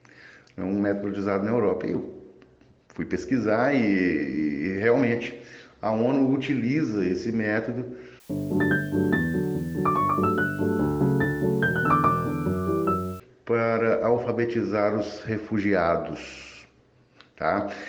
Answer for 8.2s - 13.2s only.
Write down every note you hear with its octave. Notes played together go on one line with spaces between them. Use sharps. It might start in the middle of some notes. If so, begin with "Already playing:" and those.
G1
G2 D3 F#3 A3
A6
G1 G6
G2 D3 F#3 A3
E2 A6
D3 F#3
E2
D3 F#3
D6
G1 C#6
D6
G2 F#3 A3
E6
G1 F#6
G2 F#3 A3
D2
C#3 F#3 A3
D2 A6
C#3 F#3 A3
E1 G6
F#6
E2 D3 E6
D6
E1 D6
E2 D3
F#2
E3 G3
F#2 E6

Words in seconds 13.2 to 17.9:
para alfabetizar os refugiados. Tá?